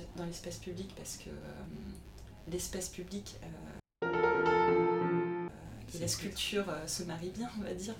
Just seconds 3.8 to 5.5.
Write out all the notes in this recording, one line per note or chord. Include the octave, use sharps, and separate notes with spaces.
F3 A#4
A4
A#4
F3
A4
F3 A4
F3